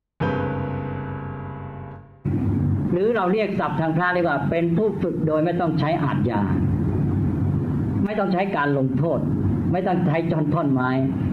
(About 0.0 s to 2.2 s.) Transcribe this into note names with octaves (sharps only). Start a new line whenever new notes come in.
F#1 C#2 G2 C3 B4 G6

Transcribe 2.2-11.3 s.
หรือเราเรียกศัพท์ทางพระเรียกว่า เป็นผู้ฝึกโดยไม่ต้องใช้อาจยาไม่ต้องใช้การลงโทษไม่ต้องใช้จอนท่อนไม้